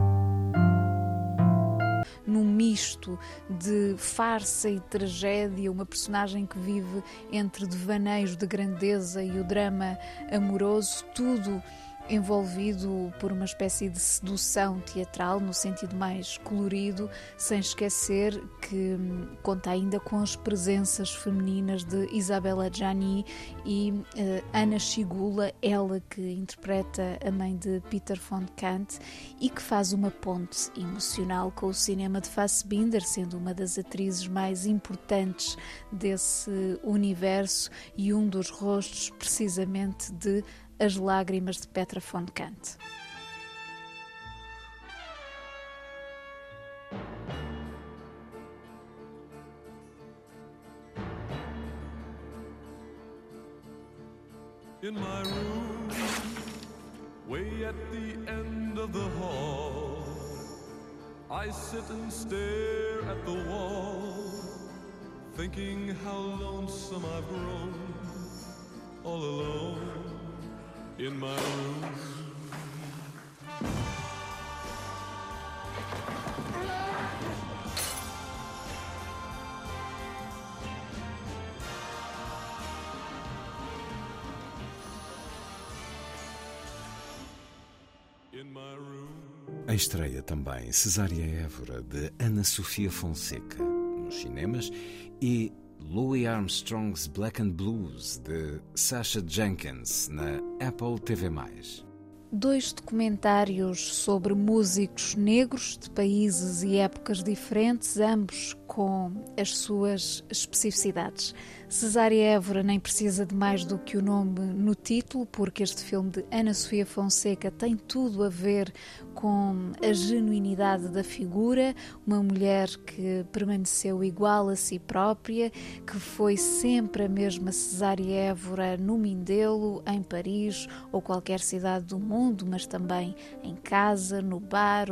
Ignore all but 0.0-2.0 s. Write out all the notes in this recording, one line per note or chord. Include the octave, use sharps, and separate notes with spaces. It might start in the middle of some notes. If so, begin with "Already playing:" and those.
Already playing: G2 G3 G5
G2 F3 F5
A2 F3
F5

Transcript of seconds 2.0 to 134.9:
num misto de farsa e tragédia, uma personagem que vive entre devaneios de grandeza e o drama amoroso, tudo envolvido por uma espécie de sedução teatral no sentido mais colorido, sem esquecer que hum, conta ainda com as presenças femininas de Isabella Gianni e uh, Ana Chigula, ela que interpreta a mãe de Peter von Kant e que faz uma ponte emocional com o cinema de Fassbinder, sendo uma das atrizes mais importantes desse universo e um dos rostos precisamente de as Lágrimas de Petra von sit and stare at the wall, thinking how lonesome I've grown, all alone in my room. A estreia também Cesária Évora de Ana Sofia Fonseca nos cinemas e Louis Armstrong's Black and Blues de Sasha Jenkins na Apple TV+. Dois documentários sobre músicos negros de países e épocas diferentes, ambos com as suas especificidades. Cesária Évora nem precisa de mais do que o nome no título, porque este filme de Ana Sofia Fonseca tem tudo a ver com a genuinidade da figura, uma mulher que permaneceu igual a si própria, que foi sempre a mesma Cesária Évora no Mindelo, em Paris ou qualquer cidade do mundo mas também em casa, no bar